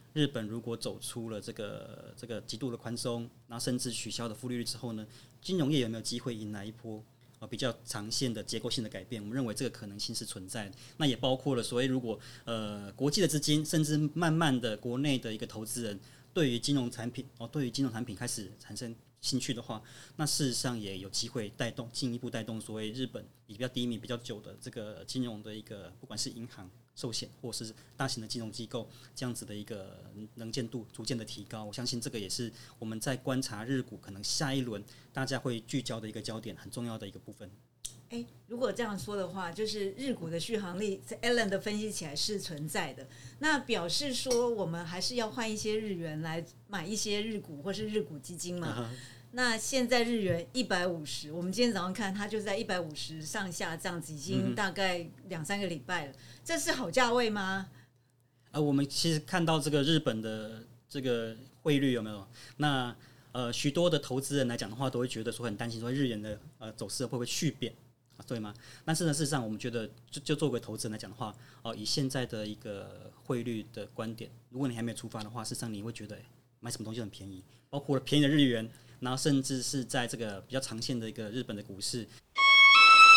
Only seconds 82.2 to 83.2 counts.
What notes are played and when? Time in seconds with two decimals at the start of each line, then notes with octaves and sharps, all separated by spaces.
82.38 C#6
82.74 E6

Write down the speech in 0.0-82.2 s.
日本如果走出了这个这个极度的宽松，然后甚至取消的负利率之后呢，金融业有没有机会迎来一波？啊，比较长线的结构性的改变，我们认为这个可能性是存在的。那也包括了，所以如果呃国际的资金，甚至慢慢的国内的一个投资人，对于金融产品哦，对于金融产品开始产生兴趣的话，那事实上也有机会带动进一步带动所谓日本比较低迷比较久的这个金融的一个，不管是银行。寿险或是大型的金融机构这样子的一个能见度逐渐的提高，我相信这个也是我们在观察日股可能下一轮大家会聚焦的一个焦点，很重要的一个部分。诶，如果这样说的话，就是日股的续航力，在 Allen 的分析起来是存在的，那表示说我们还是要换一些日元来买一些日股或是日股基金嘛。那现在日元一百五十，我们今天早上看它就在一百五十上下这样子，已经大概两三个礼拜了。这是好价位吗？呃，我们其实看到这个日本的这个汇率有没有？那呃，许多的投资人来讲的话，都会觉得说很担心，说日元的呃走势会不会续贬啊？对吗？但是呢，事实上我们觉得，就就作为投资人来讲的话，哦，以现在的一个汇率的观点，如果你还没有出发的话，事实上你会觉得买什么东西很便宜，包括了便宜的日元。然后甚至是在这个比较长线的一个日本的股市。